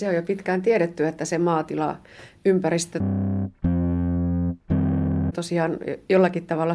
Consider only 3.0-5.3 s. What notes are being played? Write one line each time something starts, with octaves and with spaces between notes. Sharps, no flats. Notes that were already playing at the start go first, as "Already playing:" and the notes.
Already playing: G2 G3 C4
F2 F3 C4
F2 D#3 G3 C4